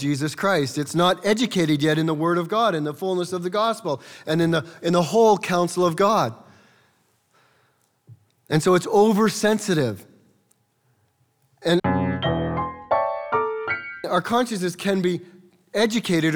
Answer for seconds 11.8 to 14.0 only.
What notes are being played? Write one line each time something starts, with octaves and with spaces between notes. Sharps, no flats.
F#2 C3
E1 E2 E5 A#6 G7
G#5 C6
C#5 D5 E5 G5 A5 C#6
A4 A#5 D6 F6
F6 G6 B6 C#7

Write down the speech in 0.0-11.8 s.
Jesus Christ. It's not educated yet in the Word of God, in the fullness of the gospel, and in the, in the whole counsel of God. And so it's oversensitive. And